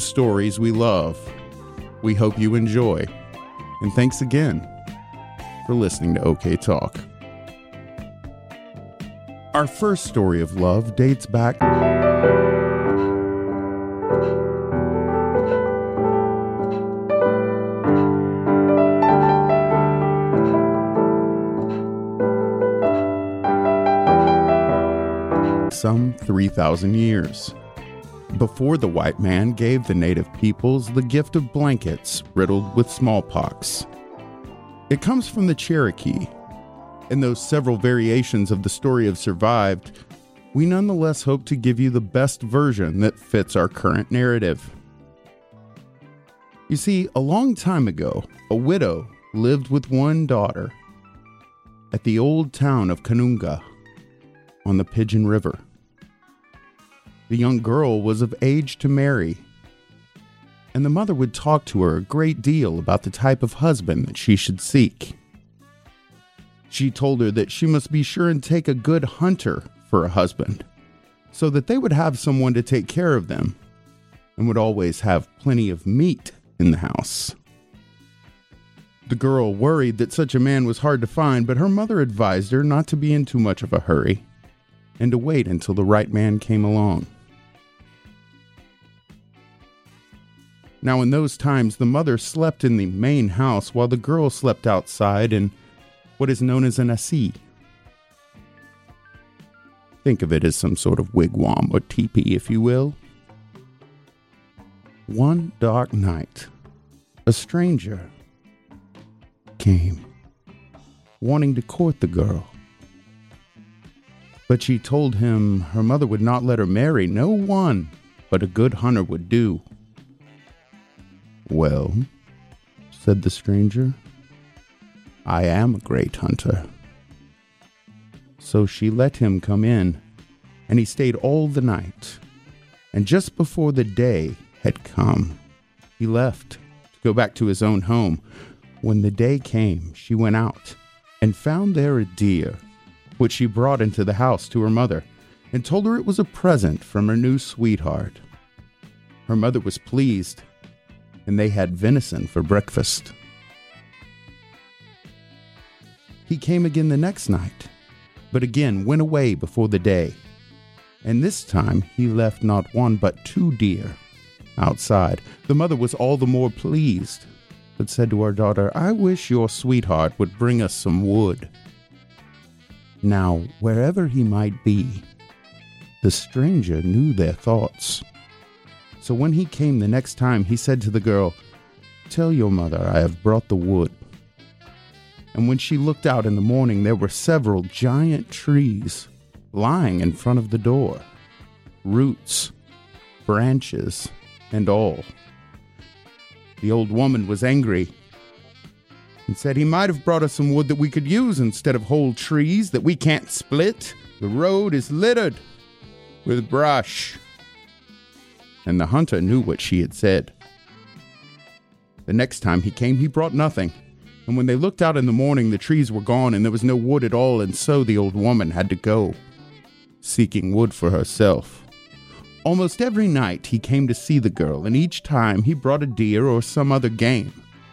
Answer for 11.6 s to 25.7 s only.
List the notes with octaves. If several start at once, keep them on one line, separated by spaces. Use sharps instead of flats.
E2 B2 G3 A5
E5
D5
E2 B2 G3 B4
G2 G3
G2 G3
A4
E2 B2 G3 B4
E2 B2 G3
A4
G4
A4
A2 G3 B4
A4
B4
G4
A2 G3 G4
A4
G4
A2 G3
D5
A2 G3 B4
G2 D3 G3
G2 D3 G3
D5
E5
A5
D2 D3 G3 G5
A5
G5
E5
D2 D3 G3 A4
G4
A2 E3 G3 E4
E4
G4
A2 E3 G3 A4
A2 G3
A2 G3 B4
A4
B4
G2 G3 E5
G2 G3 G5
E5
G5
E2 E3 G3 G5
G5
E5
E2 E3 G3 E5
G2 E3 G3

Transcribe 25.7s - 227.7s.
some 3,000 years before the white man gave the native peoples the gift of blankets riddled with smallpox. It comes from the Cherokee, and though several variations of the story have survived, we nonetheless hope to give you the best version that fits our current narrative. You see, a long time ago, a widow lived with one daughter at the old town of Kanunga on the Pigeon River. The young girl was of age to marry, and the mother would talk to her a great deal about the type of husband that she should seek. She told her that she must be sure and take a good hunter for a husband, so that they would have someone to take care of them and would always have plenty of meat in the house. The girl worried that such a man was hard to find, but her mother advised her not to be in too much of a hurry and to wait until the right man came along. Now, in those times, the mother slept in the main house while the girl slept outside in what is known as an assi. Think of it as some sort of wigwam or teepee, if you will. One dark night, a stranger came, wanting to court the girl. But she told him her mother would not let her marry no one but a good hunter would do. Well, said the stranger, I am a great hunter. So she let him come in, and he stayed all the night. And just before the day had come, he left to go back to his own home. When the day came, she went out and found there a deer, which she brought into the house to her mother, and told her it was a present from her new sweetheart. Her mother was pleased and they had venison for breakfast. he came again the next night, but again went away before the day. And this time he left not one but two deer outside. The mother was all the more pleased, but said to her daughter, I wish your sweetheart would bring us some wood. Now, wherever he might be, the stranger knew their thoughts. So when he came the next time, he said to the girl, Tell your mother I have brought the wood. And when she looked out in the morning, there were several giant trees lying in front of the door, roots, branches, and all. The old woman was angry and said he might have brought us some wood that we could use instead of whole trees that we can't split. The road is littered with brush. And the hunter knew what she had said. The next time he came, he brought nothing. And when they looked out in the morning, the trees were gone and there was no wood at all, and so the old woman had to go, seeking wood for herself. Almost every night he came to see the girl, and each time he brought a deer or some other game.